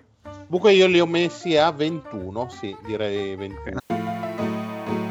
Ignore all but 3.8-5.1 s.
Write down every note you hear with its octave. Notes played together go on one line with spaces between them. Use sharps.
A2 F3 A3 F5
F5
E5
A2 F#3 A3 D#5
A2 F#3 A3